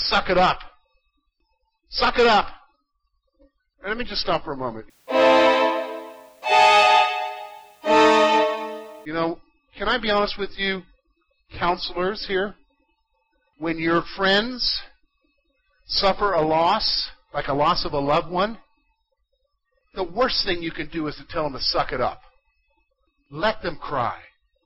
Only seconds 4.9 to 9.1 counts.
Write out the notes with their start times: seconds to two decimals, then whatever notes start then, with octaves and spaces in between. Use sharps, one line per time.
5.10 C4 E4 A4 D#5
6.48 G#4 D#5 F#5 A5
7.85 A3 D#4 A4 D#5